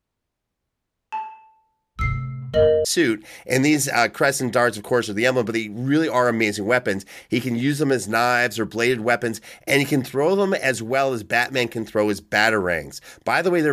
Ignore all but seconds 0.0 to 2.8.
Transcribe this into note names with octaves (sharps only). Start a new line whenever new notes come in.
A5
A2 C3 E6 C7
F#1 A#4 D#5 F#7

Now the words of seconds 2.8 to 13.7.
suit. And these uh, crescent darts, of course, are the emblem, but they really are amazing weapons. He can use them as knives or bladed weapons, and he can throw them as well as Batman can throw his batarangs. By the way, they're